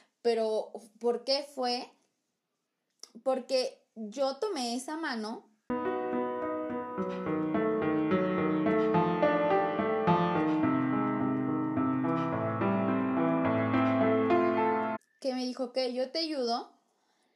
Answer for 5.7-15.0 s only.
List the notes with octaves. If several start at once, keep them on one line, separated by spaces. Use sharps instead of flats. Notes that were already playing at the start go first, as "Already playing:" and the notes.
Already playing: B3 D#4
F#4
B3
D#4
B3
F#3
D#3
A3
D#3
F#3
D#3
A3
F3
D4
G4
A3
F3
D#3
C3
G#3
C3
D#3
C3
E3
A2
G3
C4
E3
A2
C4
A3
F4
A4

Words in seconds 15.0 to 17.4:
que me dijo que yo te ayudo